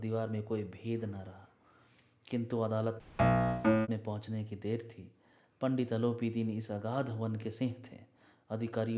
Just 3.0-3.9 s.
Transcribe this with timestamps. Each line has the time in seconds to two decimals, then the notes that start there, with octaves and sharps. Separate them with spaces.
3.19 B1
3.64 A2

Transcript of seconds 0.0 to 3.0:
दीवार में कोई भेद न रहा। किंतु अदालत